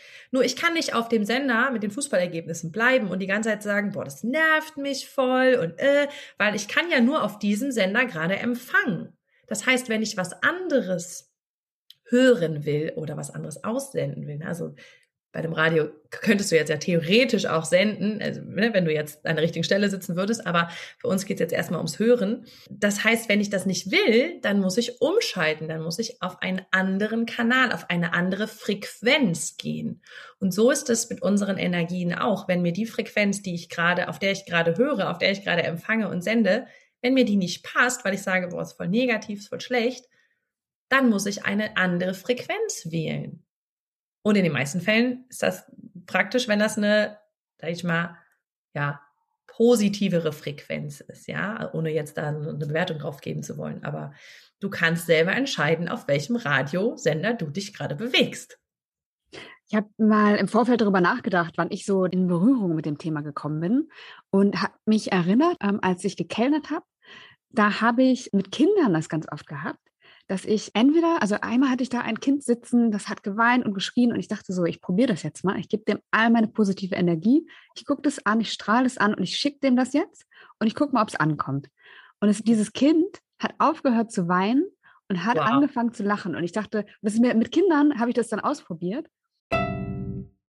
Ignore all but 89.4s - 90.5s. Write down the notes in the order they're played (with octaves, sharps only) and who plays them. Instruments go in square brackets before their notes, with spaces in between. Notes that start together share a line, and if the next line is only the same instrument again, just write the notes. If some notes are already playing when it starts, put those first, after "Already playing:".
[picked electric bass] F#1 B1 G2 [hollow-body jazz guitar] E5 F5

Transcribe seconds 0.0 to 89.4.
Nur ich kann nicht auf dem Sender mit den Fußballergebnissen bleiben und die ganze Zeit sagen, boah, das nervt mich voll und äh, weil ich kann ja nur auf diesem Sender gerade empfangen. Das heißt, wenn ich was anderes hören will oder was anderes aussenden will, ne, also bei dem Radio könntest du jetzt ja theoretisch auch senden, also, ne, wenn du jetzt an der richtigen Stelle sitzen würdest, aber für uns geht es jetzt erstmal ums Hören. Das heißt, wenn ich das nicht will, dann muss ich umschalten, dann muss ich auf einen anderen Kanal, auf eine andere Frequenz gehen. Und so ist es mit unseren Energien auch. Wenn mir die Frequenz, die ich gerade, auf der ich gerade höre, auf der ich gerade empfange und sende, wenn mir die nicht passt, weil ich sage, boah, ist voll negativ, ist voll schlecht, dann muss ich eine andere Frequenz wählen. Und in den meisten Fällen ist das praktisch, wenn das eine, sag ich mal, ja, positivere Frequenz ist, ja, ohne jetzt da eine Bewertung drauf geben zu wollen. Aber du kannst selber entscheiden, auf welchem Radiosender du dich gerade bewegst. Ich habe mal im Vorfeld darüber nachgedacht, wann ich so in Berührung mit dem Thema gekommen bin und habe mich erinnert, ähm, als ich gekellnert habe, da habe ich mit Kindern das ganz oft gehabt, dass ich entweder, also einmal hatte ich da ein Kind sitzen, das hat geweint und geschrien und ich dachte so, ich probiere das jetzt mal, ich gebe dem all meine positive Energie, ich gucke das an, ich strahle es an und ich schicke dem das jetzt und ich gucke mal, ob es ankommt. Und es, dieses Kind hat aufgehört zu weinen und hat wow. angefangen zu lachen. Und ich dachte, das ist mir, mit Kindern habe ich das dann ausprobiert.